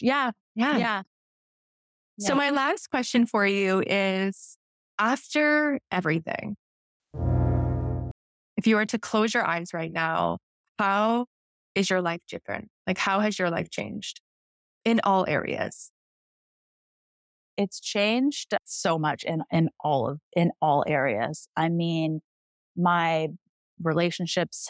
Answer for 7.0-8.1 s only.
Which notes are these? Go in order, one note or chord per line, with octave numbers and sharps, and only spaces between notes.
B1 F2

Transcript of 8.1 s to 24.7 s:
if you were to close your eyes right now, how is your life different? Like how has your life changed in all areas? it's changed so much in in all of in all areas. I mean, my relationships